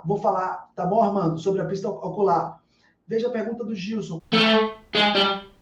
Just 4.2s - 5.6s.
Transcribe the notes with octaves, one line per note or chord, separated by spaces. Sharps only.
A3
G#3
G3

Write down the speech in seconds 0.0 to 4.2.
Vou falar, tá bom, Armando, sobre a pista ocular. Veja a pergunta do Gilson.